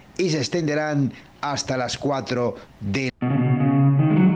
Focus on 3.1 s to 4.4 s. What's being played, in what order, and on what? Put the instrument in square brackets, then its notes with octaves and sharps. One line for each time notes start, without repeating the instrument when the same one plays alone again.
[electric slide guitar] B2
C#3
B2
C#3
D#3
G#3
F#3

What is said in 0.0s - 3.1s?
y se extenderán hasta las 4 de